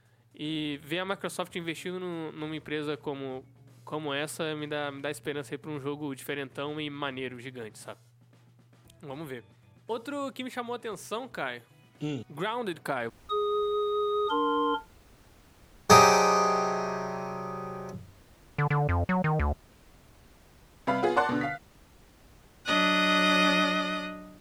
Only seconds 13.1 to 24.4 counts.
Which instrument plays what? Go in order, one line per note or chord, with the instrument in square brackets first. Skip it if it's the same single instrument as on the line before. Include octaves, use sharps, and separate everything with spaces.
[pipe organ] G#4 D#6
D4 A#4 C6
[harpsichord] C3 F#3 D4 D#4 G4 G#4
[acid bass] D3
D3
F2
F#3
D#3
D2
[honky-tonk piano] C3 G3 B4 F5 B5
B3 F4 G#4
A#4 D5 F#5 A5 C6 F#6
B2 D3
F5 B6
[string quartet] F#3 D4 D#5 D#6 F#6